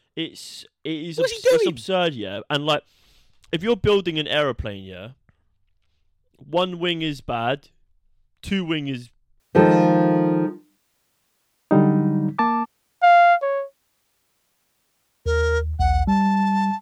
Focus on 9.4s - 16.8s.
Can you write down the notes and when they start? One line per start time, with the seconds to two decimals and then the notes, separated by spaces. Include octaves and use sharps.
9.55 D#3 F3 G#3 A4
11.71 D3 F#3 G3 D#4
12.39 A#3 A5 D6
13.02 F5
13.42 C#5
15.26 D#2 A#4
15.80 A#1 D#2 F#5
16.07 G3 A5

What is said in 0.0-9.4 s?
It's it is What's he abs- it's doing? absurd, yeah. And like, if you're building an aeroplane, yeah, one wing is bad, two wing is